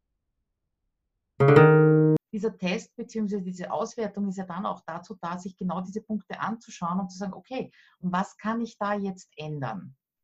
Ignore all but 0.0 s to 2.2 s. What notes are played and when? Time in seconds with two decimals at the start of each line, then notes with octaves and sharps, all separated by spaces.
1.40 C#3
1.48 D3
1.56 D#3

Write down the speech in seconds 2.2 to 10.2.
dieser Test bzw. diese Auswertung ist ja dann auch dazu da, sich genau diese Punkte anzuschauen und zu sagen, okay, und was kann ich da jetzt ändern?